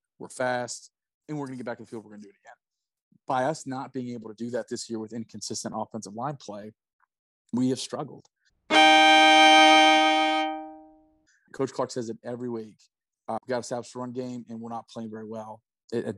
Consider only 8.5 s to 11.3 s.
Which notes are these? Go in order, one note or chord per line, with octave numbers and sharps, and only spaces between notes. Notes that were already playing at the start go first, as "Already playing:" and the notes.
D#4 G5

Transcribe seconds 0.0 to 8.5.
We're fast, and we're going to get back in the field. We're going to do it again. By us not being able to do that this year with inconsistent offensive line play, we have struggled.